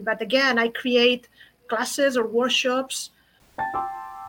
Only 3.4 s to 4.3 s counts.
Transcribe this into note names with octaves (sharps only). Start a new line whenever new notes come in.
G5 A5 A6
G5 A5 C6 D6 E6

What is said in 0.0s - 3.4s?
But again, I create classes or workshops